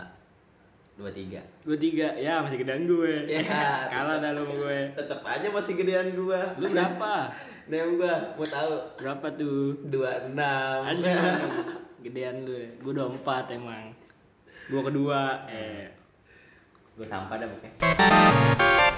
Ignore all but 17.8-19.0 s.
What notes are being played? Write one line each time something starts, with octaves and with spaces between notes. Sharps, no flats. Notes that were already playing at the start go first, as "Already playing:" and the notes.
E3 C5 C#5
F#3 G3 A4 A#5
F3 G3 A3 D#4
A#2 C#3
F4 G4 C#5
C5 D5 F5 A5